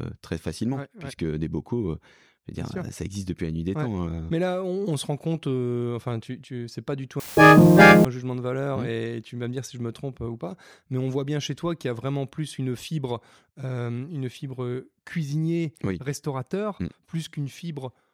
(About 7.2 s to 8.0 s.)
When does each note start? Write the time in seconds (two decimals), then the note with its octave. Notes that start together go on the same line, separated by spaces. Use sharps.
7.37 D#3 G#4 D5 G#5
7.57 F3
7.77 G#3 G4 D5 F5 G#5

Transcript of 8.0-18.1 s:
un jugement de valeur Mm. et tu vas me dire si je me trompe euh, ou pas, mais on voit bien chez toi qu'il y a vraiment plus une fibre, euh, une fibre cuisinier, Oui. restaurateur, Mm. plus qu'une fibre